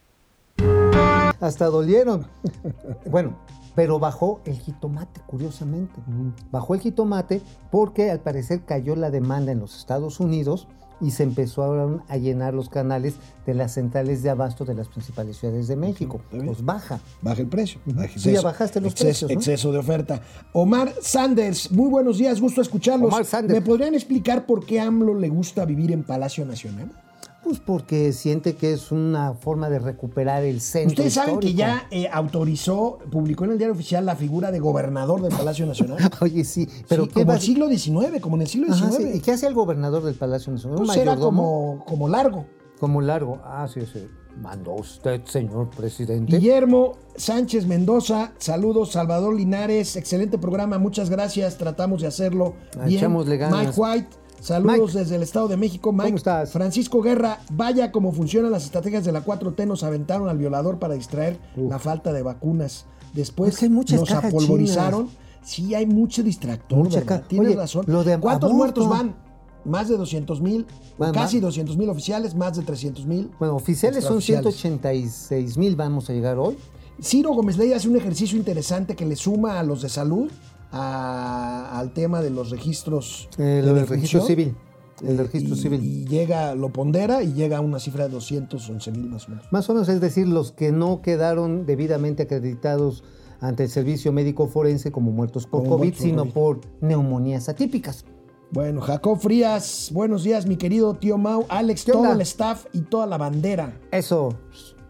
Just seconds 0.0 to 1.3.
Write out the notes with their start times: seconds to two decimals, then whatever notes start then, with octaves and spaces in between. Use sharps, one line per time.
0.59 F#2 G#4
0.92 F#2 F3 D4